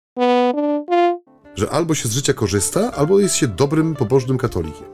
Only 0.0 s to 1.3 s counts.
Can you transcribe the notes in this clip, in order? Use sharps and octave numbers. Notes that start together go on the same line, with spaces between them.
B3
D4
F4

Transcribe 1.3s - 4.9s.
Że albo się z życia korzysta, albo jest się dobrym, pobożnym katolikiem.